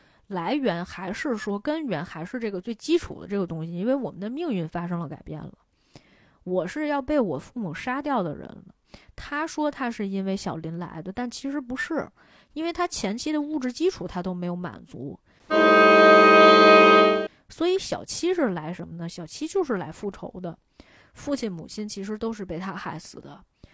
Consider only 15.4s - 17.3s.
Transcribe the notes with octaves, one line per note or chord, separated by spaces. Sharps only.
A2 G3 D#4 C5 D#5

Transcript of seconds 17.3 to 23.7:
所以小七是来什么呢？小七就是来复仇的。父亲、母亲其实都是被他害死的。